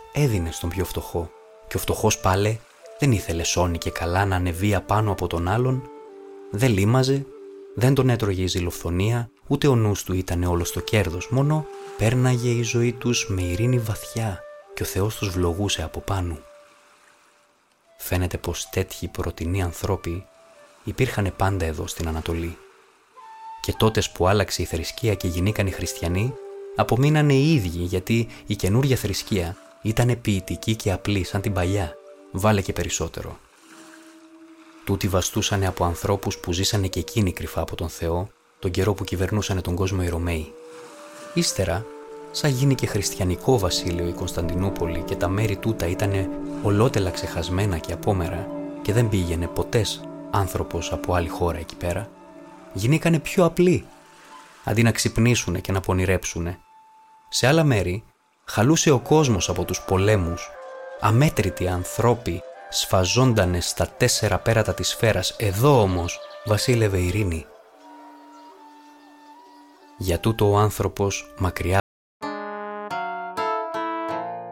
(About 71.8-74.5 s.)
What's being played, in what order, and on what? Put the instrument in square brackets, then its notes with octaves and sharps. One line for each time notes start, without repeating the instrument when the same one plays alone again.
[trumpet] G#3 [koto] D4
[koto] F#3 [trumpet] F5
[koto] E4 F5 [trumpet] A4
[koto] A3 [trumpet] E4
[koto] A#2 F3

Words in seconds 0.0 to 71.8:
έδινε στον πιο φτωχό και ο φτωχός πάλε δεν ήθελε σώνη και καλά να ανεβεί απάνω από τον άλλον, δεν λίμαζε, δεν τον έτρωγε η ζηλοφθονία, ούτε ο νους του ήταν όλος στο κέρδος, μόνο πέρναγε η ζωή τους με ειρήνη βαθιά και ο Θεός τους βλογούσε από πάνω. Φαίνεται πως τέτοιοι πρωτινοί ανθρώποι υπήρχαν πάντα εδώ στην Ανατολή. Και τότες που άλλαξε η θρησκεία και γινήκαν οι χριστιανοί, απομείνανε οι ίδιοι γιατί η καινούρια θρησκεία ήταν ποιητική και απλή σαν την παλιά, βάλε και περισσότερο. Τούτοι βαστούσανε από ανθρώπους που ζήσανε και εκείνοι κρυφά από τον Θεό τον καιρό που κυβερνούσανε τον κόσμο οι Ρωμαίοι. Ύστερα, σαν γίνει και χριστιανικό βασίλειο η Κωνσταντινούπολη και τα μέρη τούτα ήταν ολότελα ξεχασμένα και απόμερα και δεν πήγαινε ποτές άνθρωπος από άλλη χώρα εκεί πέρα, γινήκανε πιο απλοί αντί να ξυπνήσουν και να πονηρέψουν. Σε άλλα μέρη χαλούσε ο κόσμος από τους πολέμους. Αμέτρητοι ανθρώποι σφαζόντανε στα τέσσερα πέρατα της σφαίρας. Εδώ όμως βασίλευε ειρήνη. Για τούτο ο άνθρωπος, μακριά